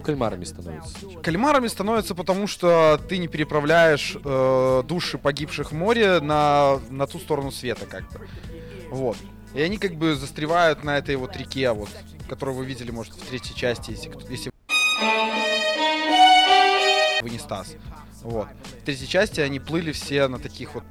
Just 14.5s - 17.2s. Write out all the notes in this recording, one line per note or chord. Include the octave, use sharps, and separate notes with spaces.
D#6
A3
D#5
D#4
F#5
G4
D#5